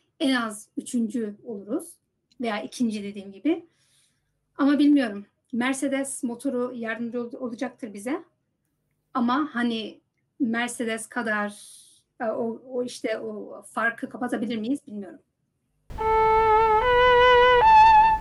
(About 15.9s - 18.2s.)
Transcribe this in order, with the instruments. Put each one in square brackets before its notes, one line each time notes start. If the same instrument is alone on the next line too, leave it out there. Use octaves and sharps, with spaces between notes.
[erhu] A4
B4
A5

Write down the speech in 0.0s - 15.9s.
en az üçüncü oluruz veya ikinci dediğim gibi. Ama bilmiyorum. Mercedes motoru yardımcı ol- olacaktır bize. Ama hani Mercedes kadar e, o, o işte o farkı kapatabilir miyiz bilmiyorum.